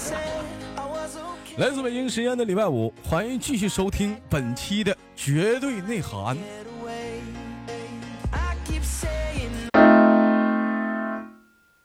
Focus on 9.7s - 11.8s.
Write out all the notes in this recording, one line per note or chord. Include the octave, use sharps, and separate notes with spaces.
A3 C4 D#4 F4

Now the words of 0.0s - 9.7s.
来自北京时间的礼拜五，欢迎继续收听本期的绝对内涵。